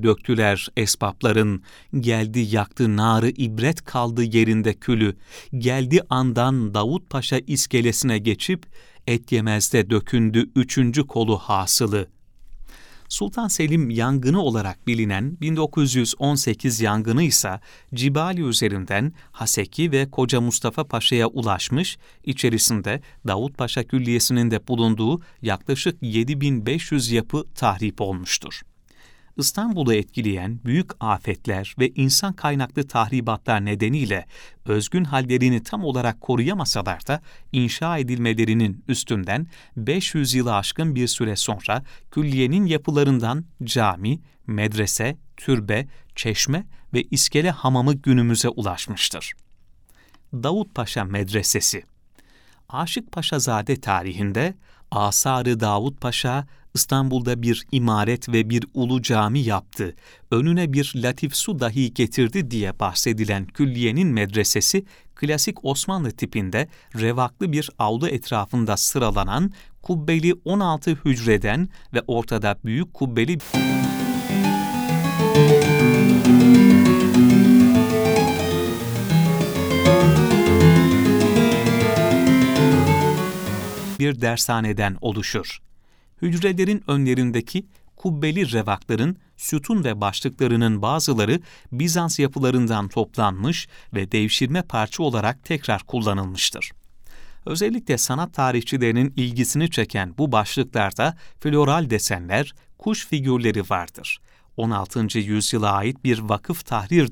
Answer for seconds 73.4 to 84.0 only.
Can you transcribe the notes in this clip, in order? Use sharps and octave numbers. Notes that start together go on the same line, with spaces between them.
C3 G5
G3
C3
B3
B3
G3
D4 G#5
B3
B3
E3
C#4
A3
D3 G5
D3 F#5
D3 G5
B2
G3
E2
B2
A#3
G3
G2
F#3
G2
B2
G3
B2
A2
A2
A3
F3 G5
F2 G#5
G5
F2 D#5
F3
A#2
A#2
G3
E3
C#3
F3 D5
F2 C#5
F2 C5
F3 C#5
D#2 G4
A#3 F#4
G#3 F4
F2
E3
C4
G#2
G#3
A#2 E4
A#3
A#2
A#3
A2
F3
C3
C4
C3
D3 F4
F#2 G#4
D3 A4
F#3 D#5
F#3
F#3
G#2
G#2
G3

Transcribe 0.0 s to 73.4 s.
döktüler esbapların. Geldi yaktı narı ibret kaldı yerinde külü. Geldi andan Davut Paşa iskelesine geçip et yemezde dökündü üçüncü kolu hasılı.'' Sultan Selim yangını olarak bilinen 1918 yangını ise Cibali üzerinden Haseki ve Koca Mustafa Paşa'ya ulaşmış, içerisinde Davut Paşa Külliyesi'nin de bulunduğu yaklaşık 7500 yapı tahrip olmuştur. İstanbul'u etkileyen büyük afetler ve insan kaynaklı tahribatlar nedeniyle özgün hallerini tam olarak koruyamasalar da inşa edilmelerinin üstünden 500 yılı aşkın bir süre sonra külliyenin yapılarından cami, medrese, türbe, çeşme ve iskele hamamı günümüze ulaşmıştır. Davut Paşa Medresesi Aşık Paşazade tarihinde Asarı Davut Paşa İstanbul'da bir imaret ve bir ulu cami yaptı, önüne bir latif su dahi getirdi diye bahsedilen külliyenin medresesi, klasik Osmanlı tipinde revaklı bir avlu etrafında sıralanan kubbeli 16 hücreden ve ortada büyük kubbeli